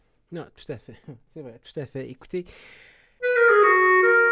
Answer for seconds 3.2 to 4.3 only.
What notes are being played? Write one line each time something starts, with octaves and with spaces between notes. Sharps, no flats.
B4
A#4
G#4
F#4
A#4